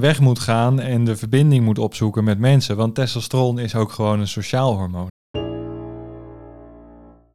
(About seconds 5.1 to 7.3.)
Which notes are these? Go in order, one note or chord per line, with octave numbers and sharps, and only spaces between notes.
A#1 E4 G#4 D5 F7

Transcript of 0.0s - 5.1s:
weg moet gaan en de verbinding moet opzoeken met mensen. Want testosteron is ook gewoon een sociaal hormoon.